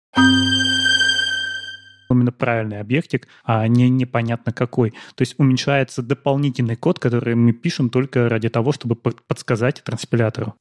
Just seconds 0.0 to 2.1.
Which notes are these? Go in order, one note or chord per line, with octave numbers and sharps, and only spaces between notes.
G2 C4 D#6 G6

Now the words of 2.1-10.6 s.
именно правильный объектик, а не непонятно какой. То есть уменьшается дополнительный код, который мы пишем только ради того, чтобы подсказать транспилятору.